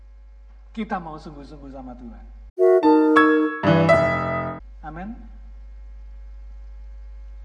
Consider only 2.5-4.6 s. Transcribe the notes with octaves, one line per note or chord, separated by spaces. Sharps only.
F#4 A#4 E5
D#4 A#4 A5
C#6 E6 G#6
G2 E3 D5
F1 E5 D#6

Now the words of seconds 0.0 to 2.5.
Kita mau sungguh-sungguh sama Tuhan.